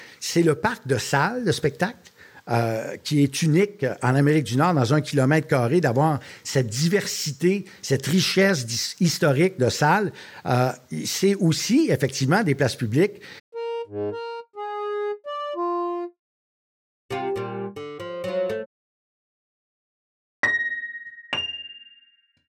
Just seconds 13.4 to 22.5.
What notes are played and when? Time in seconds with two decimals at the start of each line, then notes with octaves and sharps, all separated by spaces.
13.55 A#4
13.87 G#2
14.12 A#4
14.56 G#4
15.26 D5
15.56 F4
17.10 C3 F4
17.36 A#2 G3
17.76 D3
18.00 F3
18.24 F#3 F4
18.49 A3
20.43 A#6
21.33 F7